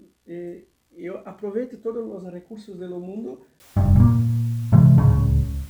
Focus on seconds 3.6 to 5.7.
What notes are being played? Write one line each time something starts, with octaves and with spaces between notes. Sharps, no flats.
F1 G2
A#2 A#3
G#2 C3 E3 G#3
D1 C#2 C#3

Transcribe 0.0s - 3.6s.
eh, y aproveite todos los recursos del mundo